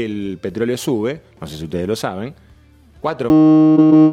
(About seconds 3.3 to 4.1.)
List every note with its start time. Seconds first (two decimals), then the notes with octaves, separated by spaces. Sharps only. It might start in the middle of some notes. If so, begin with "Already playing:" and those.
Already playing: D#3
3.78 D#3
3.92 D#3